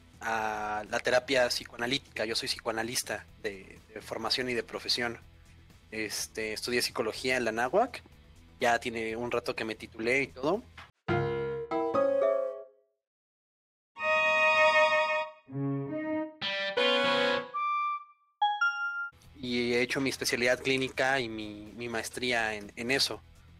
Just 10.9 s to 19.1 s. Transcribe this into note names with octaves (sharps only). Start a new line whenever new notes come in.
C#2 F4 A#4
E4 A#4 G5
C#4 C5 C#5 D#6
G#4 E5
D#5 A#5 C#6 D#6
C#3
D#4
G3
B3 C#4 F4 B4
F3 C#5
D6
G#5
F6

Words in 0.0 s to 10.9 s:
a la terapia psicoanalítica. Yo soy psicoanalista de, formación y de profesión. Este, estudié psicología en la NAWAC. Ya tiene un rato que me titulé y todo.